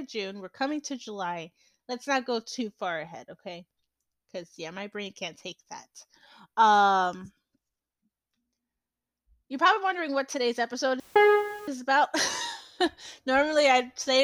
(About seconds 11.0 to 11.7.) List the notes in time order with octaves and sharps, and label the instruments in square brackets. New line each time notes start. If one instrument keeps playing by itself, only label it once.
[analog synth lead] G#4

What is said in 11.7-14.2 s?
is about. Normally I'd say